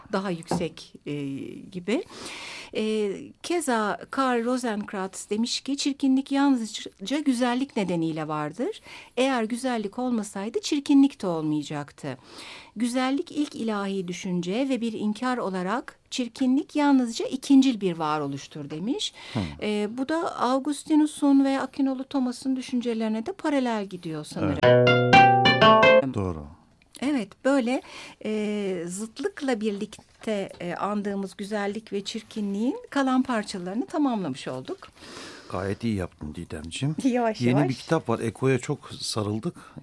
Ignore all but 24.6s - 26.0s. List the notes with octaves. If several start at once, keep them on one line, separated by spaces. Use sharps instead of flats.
B2
F5
G4
D5
A3
C5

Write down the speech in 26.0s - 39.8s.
Evet doğru. Evet böyle e, zıtlıkla birlikte e, andığımız güzellik ve çirkinliğin kalan parçalarını tamamlamış olduk. Gayet iyi yaptın Didemciğim. Yavaş Yeni yavaş. bir kitap var. Eko'ya çok sarıldık.